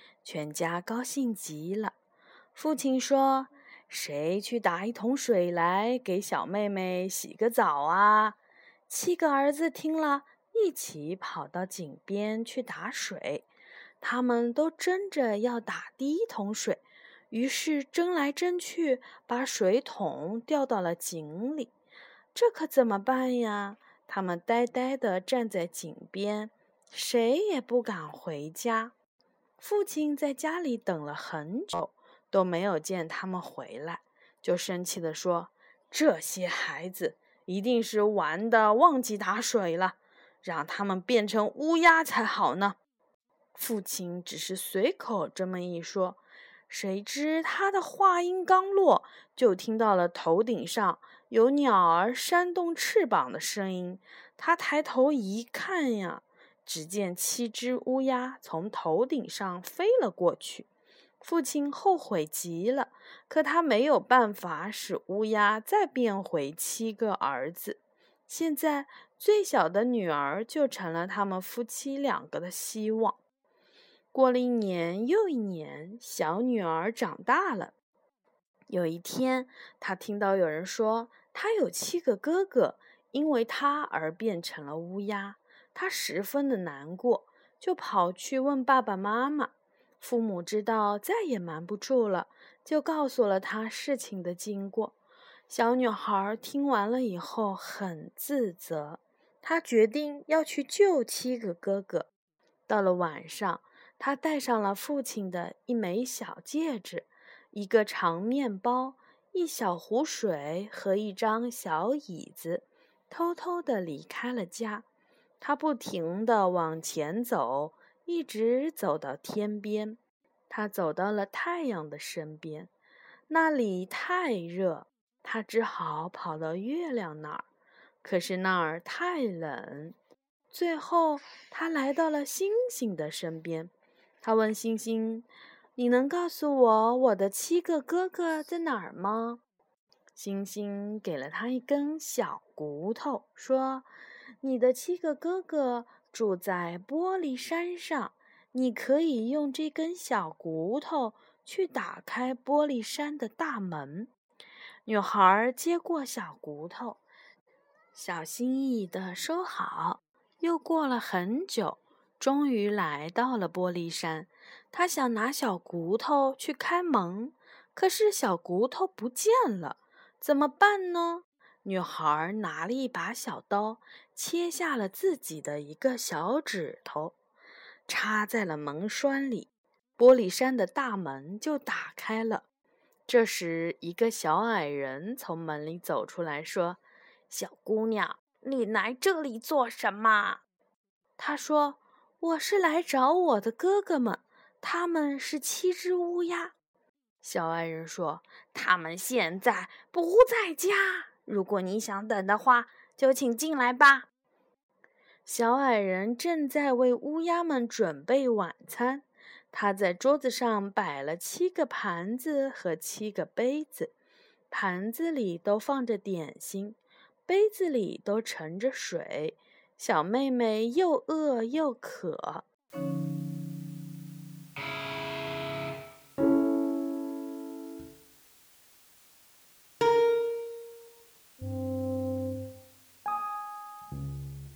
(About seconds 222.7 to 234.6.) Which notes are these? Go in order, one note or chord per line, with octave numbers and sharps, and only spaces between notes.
D3 F3 C#4 D#4 C#5
C#3 E4
C#4 E4 A4
A#4
G2 C4
G#5 D#6
C#2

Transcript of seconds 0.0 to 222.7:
全家高兴极了。父亲说：“谁去打一桶水来给小妹妹洗个澡啊？”七个儿子听了一起跑到井边去打水。他们都争着要打第一桶水，于是争来争去，把水桶掉到了井里。这可怎么办呀？他们呆呆地站在井边，谁也不敢回家。父亲在家里等了很久，都没有见他们回来，就生气地说：“这些孩子一定是玩的忘记打水了，让他们变成乌鸦才好呢。”父亲只是随口这么一说。谁知他的话音刚落，就听到了头顶上有鸟儿扇动翅膀的声音。他抬头一看呀，只见七只乌鸦从头顶上飞了过去。父亲后悔极了，可他没有办法使乌鸦再变回七个儿子。现在最小的女儿就成了他们夫妻两个的希望。过了一年又一年，小女儿长大了。有一天，她听到有人说她有七个哥哥，因为她而变成了乌鸦。她十分的难过，就跑去问爸爸妈妈。父母知道再也瞒不住了，就告诉了她事情的经过。小女孩听完了以后很自责，她决定要去救七个哥哥。到了晚上。他戴上了父亲的一枚小戒指、一个长面包、一小壶水和一张小椅子，偷偷地离开了家。他不停地往前走，一直走到天边。他走到了太阳的身边，那里太热，他只好跑到月亮那儿。可是那儿太冷。最后，他来到了星星的身边。他问星星：“你能告诉我我的七个哥哥在哪儿吗？”星星给了他一根小骨头，说：“你的七个哥哥住在玻璃山上，你可以用这根小骨头去打开玻璃山的大门。”女孩接过小骨头，小心翼翼地收好。又过了很久。终于来到了玻璃山，他想拿小骨头去开门，可是小骨头不见了，怎么办呢？女孩拿了一把小刀，切下了自己的一个小指头，插在了门栓里，玻璃山的大门就打开了。这时，一个小矮人从门里走出来说：“小姑娘，你来这里做什么？”他说。我是来找我的哥哥们，他们是七只乌鸦。小矮人说：“他们现在不在家。如果你想等的话，就请进来吧。”小矮人正在为乌鸦们准备晚餐，他在桌子上摆了七个盘子和七个杯子，盘子里都放着点心，杯子里都盛着水。小妹妹又饿又渴，